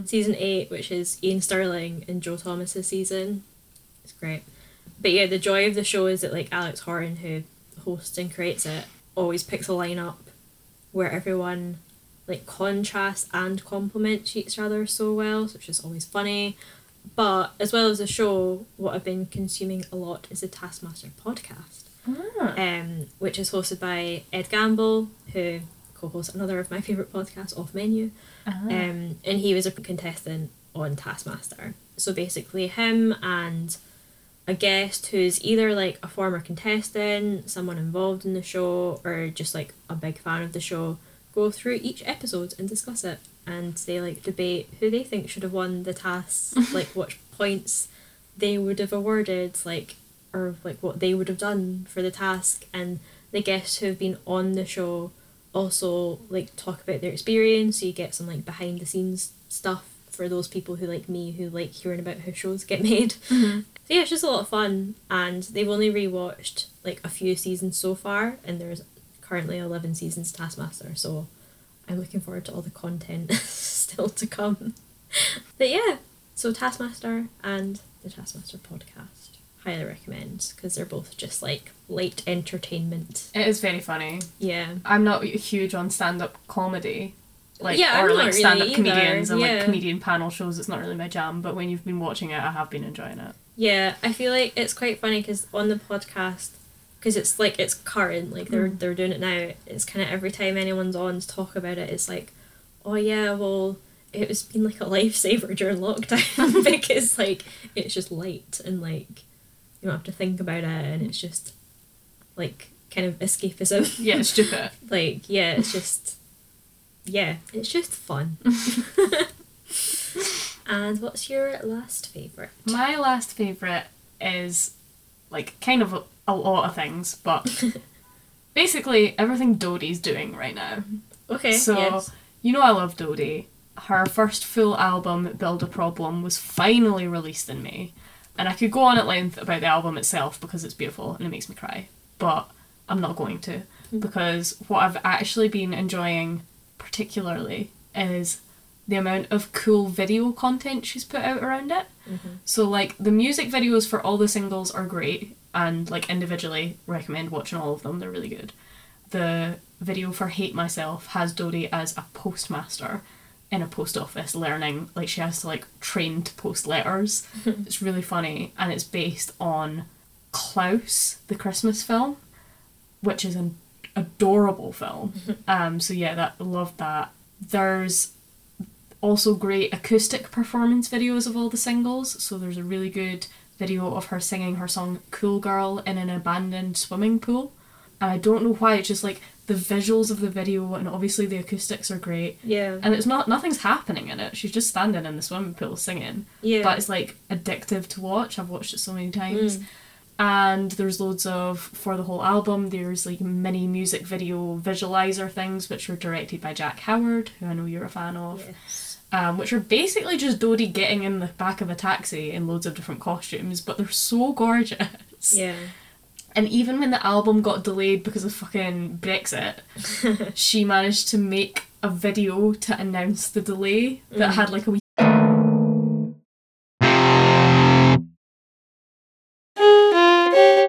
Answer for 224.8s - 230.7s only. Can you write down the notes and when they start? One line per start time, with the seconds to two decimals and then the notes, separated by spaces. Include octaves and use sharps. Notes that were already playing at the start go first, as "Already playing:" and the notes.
224.98 D#3 A3 A#3 B4 E5
226.81 F2 C3
229.59 G#4
229.94 F4
230.33 G4 C#5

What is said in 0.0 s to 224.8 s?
Season eight, which is Iain Stirling and Joe Thomas's season, it's great. But yeah, the joy of the show is that like Alex Horne, who hosts and creates it, always picks a lineup where everyone like contrasts and complements each other so well, so it's just always funny. But as well as the show, what I've been consuming a lot is the Taskmaster podcast Ah. um, which is hosted by Ed Gamble, who co-hosts another of my favourite podcasts, Off Menu. Ah. Um, and he was a contestant on Taskmaster. So basically, him and a guest who's either like a former contestant, someone involved in the show, or just like a big fan of the show, go through each episode and discuss it. And they like debate who they think should have won the tasks, like what points they would have awarded, like or like what they would have done for the task. And the guests who have been on the show also like talk about their experience so you get some like behind the scenes stuff for those people who like me who like hearing about how shows get made Mm-hmm. so yeah it's just a lot of fun and they've only rewatched like a few seasons so far and there's currently 11 seasons taskmaster so i'm looking forward to all the content still to come but yeah so taskmaster and the taskmaster podcast highly recommend because they're both just like light entertainment It is very funny. yeah I'm not huge on stand up comedy. Like Yeah, or I'm like stand up really comedians either, and yeah. like comedian panel shows, it's not really my jam, but when you've been watching it I have been enjoying it. Yeah, I feel like it's quite funny because on the podcast, because it's like it's current, like they're mm. they're doing it now. It's kind of every time anyone's on to talk about it, it's like, oh yeah, well, it was been like a lifesaver during lockdown because like it's just light and like you don't have to think about it and it's just like kind of escapism. Yeah, it's stupid. like yeah, it's just yeah, it's just fun. and what's your last favorite? My last favourite is like kind of a, lot of things, but basically everything Dodie's doing right now. Okay. So yes. you know I love Dodie. Her first full album, Build a Problem, was finally released in May. And I could go on at length about the album itself because it's beautiful and it makes me cry. But I'm not going to. Mm. Because what I've actually been enjoying particularly is the amount of cool video content she's put out around it. So like the music videos for all the singles are great and like individually recommend watching all of them. They're really good. The video for Hate Myself has Dodie as a postmaster in a post office learning like she has to like train to post letters. it's really funny and it's based on Klaus, the Christmas film, which is an adorable film. um so yeah, that loved that. There's also great acoustic performance videos of all the singles. So there's a really good video of her singing her song Cool Girl in an abandoned swimming pool. And I don't know why, it's just like the visuals of the video and obviously the acoustics are great. Yeah. And it's not nothing's happening in it. She's just standing in the swimming pool singing. Yeah. But it's like addictive to watch. I've watched it so many times. Mm. And there's loads of for the whole album, there's like mini music video visualizer things which are directed by Jack Howard, who I know you're a fan of Yes. Um, which are basically just Dodie getting in the back of a taxi in loads of different costumes, but they're so gorgeous. Yeah. And even when the album got delayed because of fucking Brexit, she managed to make a video to announce the delay that had like a wee